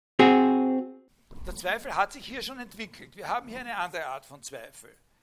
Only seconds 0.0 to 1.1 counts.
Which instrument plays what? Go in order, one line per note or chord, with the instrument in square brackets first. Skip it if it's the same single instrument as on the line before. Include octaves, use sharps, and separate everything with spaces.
[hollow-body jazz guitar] C4 F#4 G#4